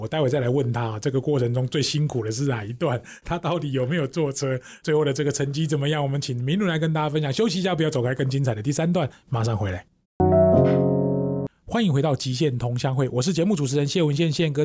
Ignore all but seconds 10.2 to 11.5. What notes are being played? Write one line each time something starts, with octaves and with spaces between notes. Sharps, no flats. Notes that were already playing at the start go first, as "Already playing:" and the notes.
Already playing: F#2 D#3 F#3 F#5
E5
C#3 F#3 C4 D#5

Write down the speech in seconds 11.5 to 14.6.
欢迎回到极限同乡会，我是节目主持人谢文宪宪哥。